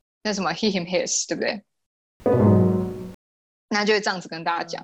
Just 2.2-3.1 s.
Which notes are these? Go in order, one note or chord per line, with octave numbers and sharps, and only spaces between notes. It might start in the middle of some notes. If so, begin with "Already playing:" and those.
B3
B2
G#2
F#3